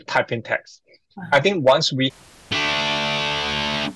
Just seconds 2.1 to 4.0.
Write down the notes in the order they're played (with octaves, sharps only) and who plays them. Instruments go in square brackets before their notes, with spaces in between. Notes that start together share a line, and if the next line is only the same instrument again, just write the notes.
[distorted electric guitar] A3 D4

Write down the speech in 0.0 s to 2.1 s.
typing text. Wow. I think once we